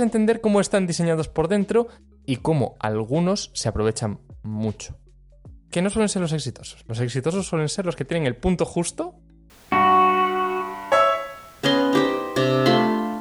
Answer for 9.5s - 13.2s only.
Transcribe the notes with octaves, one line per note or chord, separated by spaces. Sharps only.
G2 F#4
C#5 E5 E6
B3 C#4 D#5 C6
D#4 G4 C5
C3 D4
A3 F4 B5 C6